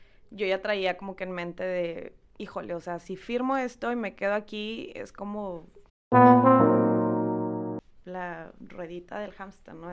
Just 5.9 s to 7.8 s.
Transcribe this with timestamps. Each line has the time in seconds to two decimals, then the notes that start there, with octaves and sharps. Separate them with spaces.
6.12 A#2 B3
6.44 C4
6.59 F#3 A#3 D#4